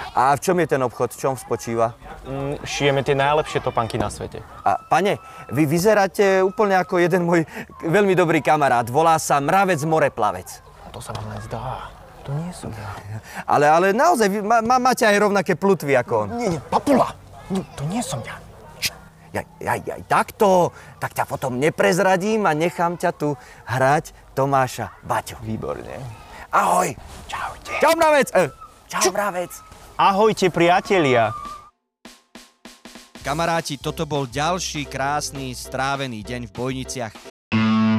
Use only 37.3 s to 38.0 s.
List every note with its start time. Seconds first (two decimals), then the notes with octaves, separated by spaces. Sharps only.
37.53 A2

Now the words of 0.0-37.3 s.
A v čom je ten obchod? V čom spočíva? Mm, šijeme tie najlepšie topánky na svete. A pane, vy vyzeráte úplne ako jeden môj veľmi dobrý kamarát. Volá sa Mravec Moreplavec. A to sa vám nezdá. To nie som ja. Ale, ale naozaj, vy má, máte aj rovnaké plutvy ako on. Nie, nie, papula. Nie, to nie som ja. Ja, ja, ja, takto, tak ťa potom neprezradím a nechám ťa tu hrať Tomáša Baťu. Výborne. Ahoj. Čaute. Čau, Mravec. E, čau, Mravec. Ahojte, priatelia. Kamaráti, toto bol ďalší krásny strávený deň v Bojniciach